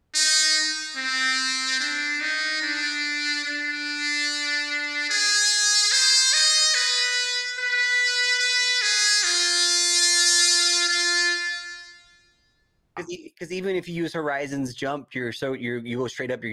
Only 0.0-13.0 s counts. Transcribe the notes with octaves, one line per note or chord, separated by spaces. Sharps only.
D#4
C4
D4
D#4
D4
D4
G#4
C5
D#5
B4
B4
B4
G#4
F4
F4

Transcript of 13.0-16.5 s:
because even if you use Horizon's jump, you're so you you go straight up, you're